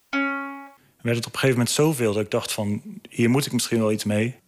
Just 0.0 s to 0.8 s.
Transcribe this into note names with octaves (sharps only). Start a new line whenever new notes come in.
C#4